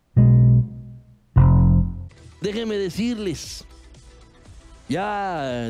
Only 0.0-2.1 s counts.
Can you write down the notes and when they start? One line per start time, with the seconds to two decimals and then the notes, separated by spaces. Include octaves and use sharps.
0.16 B1 B2 G#3
1.36 F1 F2 C3